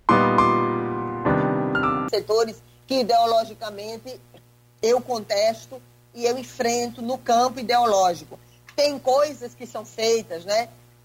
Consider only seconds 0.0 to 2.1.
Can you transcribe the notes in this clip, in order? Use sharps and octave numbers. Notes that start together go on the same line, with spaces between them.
A#2 G3 B3 D#4 C6 D6
C6 D6
C3 D#3 G3 B3 D4
F6
D6 E6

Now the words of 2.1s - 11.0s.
setores que ideologicamente eu contesto e eu enfrento no campo ideológico. Tem coisas que são feitas, né?